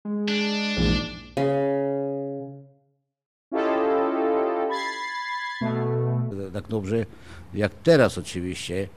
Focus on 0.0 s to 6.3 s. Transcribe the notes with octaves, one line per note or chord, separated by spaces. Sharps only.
G#3
D4
A#1 E2 G#2
C#3
C#4 E4 F4 G4 A4 D#5
B5 G#6 A6 C7
B2 A3